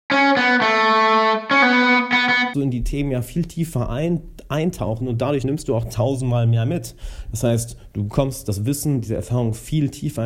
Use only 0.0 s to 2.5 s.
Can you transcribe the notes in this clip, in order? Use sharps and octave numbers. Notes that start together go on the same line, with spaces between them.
C#4
B3
A3
C#4
B3
B3
B3